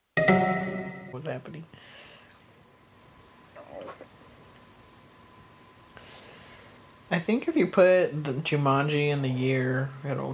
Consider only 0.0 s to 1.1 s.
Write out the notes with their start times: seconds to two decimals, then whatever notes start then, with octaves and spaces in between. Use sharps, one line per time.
0.17 D#5
0.28 F#3 E5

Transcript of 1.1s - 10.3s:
was happening. I think if you put the Jumanji in the year, it'll